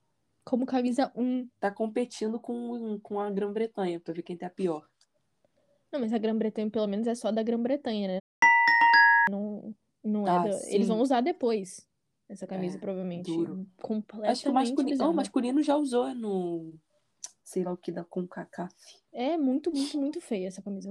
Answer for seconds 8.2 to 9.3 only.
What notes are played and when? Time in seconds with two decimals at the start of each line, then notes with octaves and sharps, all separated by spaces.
8.42 A#5 B6
8.68 A#6
8.81 A#5
8.94 G#6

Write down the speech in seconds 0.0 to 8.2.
Como camisa 1. Tá competindo com, com a Grã-Bretanha pra ver quem tá pior. Não, mas a Grã-Bretanha, pelo menos, é só da Grã-Bretanha, né?